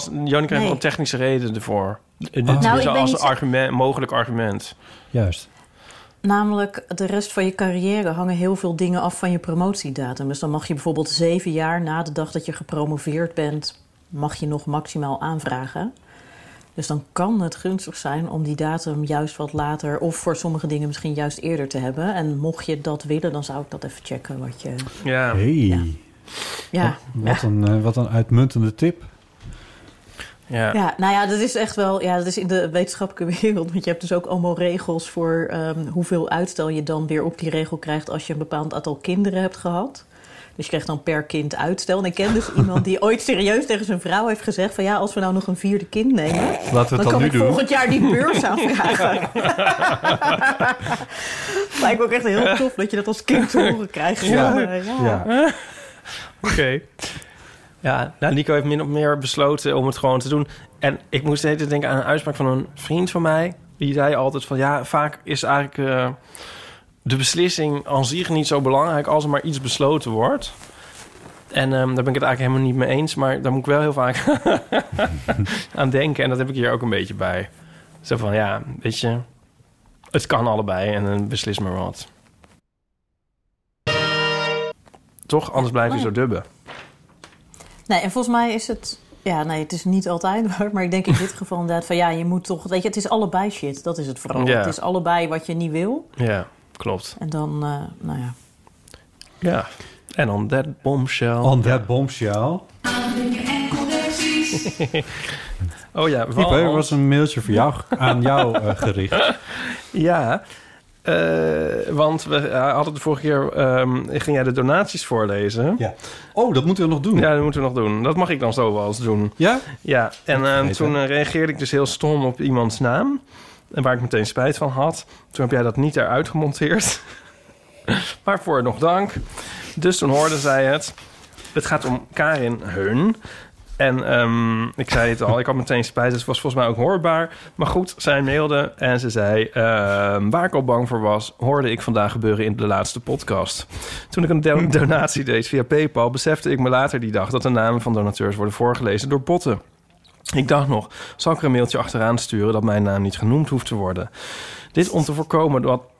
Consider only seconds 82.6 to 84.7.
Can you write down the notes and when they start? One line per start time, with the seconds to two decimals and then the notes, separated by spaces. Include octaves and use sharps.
83.87 D#3 G3 A#4 D#5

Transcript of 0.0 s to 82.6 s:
Jonica heeft Nee. nog een technische reden ervoor. Dit Nou, als niet- argument, mogelijk argument. Juist. Namelijk, de rest van je carrière hangen heel veel dingen af van je promotiedatum. Dus dan mag je bijvoorbeeld zeven jaar na de dag dat je gepromoveerd bent... mag je nog maximaal aanvragen. Dus dan kan het gunstig zijn om die datum juist wat later... of voor sommige dingen misschien juist eerder te hebben. En mocht je dat willen, dan zou ik dat even checken wat je... Ja. Hey, Ja. Ja, wat, een, eh, wat een uitmuntende tip. ja. Ja, nou ja, dat is echt wel, ja, dat is in de wetenschappelijke wereld. Want je hebt dus ook allemaal regels voor ehm, hoeveel uitstel je dan weer op die regel krijgt als je een bepaald aantal kinderen hebt gehad. Dus je krijgt dan per kind uitstel. En ik ken dus iemand die ooit serieus tegen zijn vrouw heeft gezegd: van ja, als we nou nog een vierde kind nemen, Laten we dan het dan, kan nu ik doen. volgend jaar die beurs aanvragen. Lijkt me ook echt heel tof dat je dat als kind te horen krijgt. Ja. Ja. Ja. Oké. Ja, nou, Nico heeft min of meer besloten om het gewoon te doen. En ik moest de hele tijd denken aan een uitspraak van een vriend van mij. Die zei altijd van, ja, vaak is eigenlijk eh, de beslissing aan zich niet zo belangrijk als er maar iets besloten wordt. En ehm, daar ben ik het eigenlijk helemaal niet mee eens. Maar daar moet ik wel heel vaak aan denken. En dat heb ik hier ook een beetje bij. Zo van, ja, weet je, het kan allebei en dan beslis maar wat.